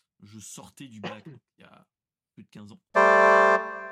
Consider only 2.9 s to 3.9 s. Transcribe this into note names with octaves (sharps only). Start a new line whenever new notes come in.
G3 A3 C5 D5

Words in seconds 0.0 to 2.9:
je sortais du bac, il y a plus de 15 ans,